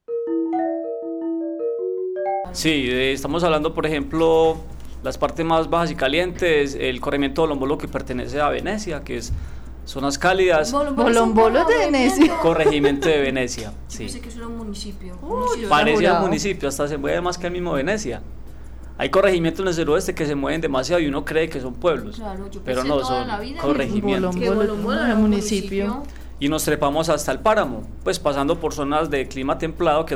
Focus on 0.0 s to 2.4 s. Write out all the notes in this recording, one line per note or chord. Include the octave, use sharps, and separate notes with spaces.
A#4
E4
E4
F#5
E5
D5
A#4
E4
E4
D5
A#4
F#4
F#4
D5
G5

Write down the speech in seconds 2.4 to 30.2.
Sí, eh, estamos hablando, por ejemplo, las partes más bajas y calientes, el corrimiento de Lombolo que pertenece a Venecia, que es Zonas cálidas. Bolombolo de Venecia. Corregimiento de Venecia. Sí. Pensé que eso era un municipio. Parecía un municipio, hasta se mueve más que el mismo Venecia. Hay corregimientos en el suroeste que se mueven demasiado y uno cree que son pueblos. Claro, yo pero no, son corregimientos. Bolombolo era un municipio. Y nos trepamos hasta el páramo, pues pasando por zonas de clima templado, que es